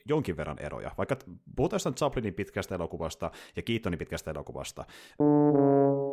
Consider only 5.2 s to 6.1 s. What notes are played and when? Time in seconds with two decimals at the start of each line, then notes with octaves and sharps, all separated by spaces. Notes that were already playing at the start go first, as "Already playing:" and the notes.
Already playing: D3
5.52 C#3